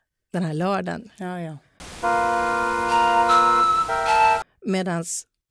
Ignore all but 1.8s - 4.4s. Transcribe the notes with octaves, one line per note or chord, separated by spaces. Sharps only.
A#3 F4 B4
A#5
E6
A#4 E5 G5
A5